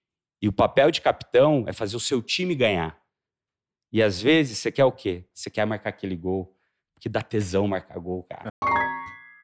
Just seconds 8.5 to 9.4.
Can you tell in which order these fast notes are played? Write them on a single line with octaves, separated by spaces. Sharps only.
C#6 C7 A#5 G#6 B6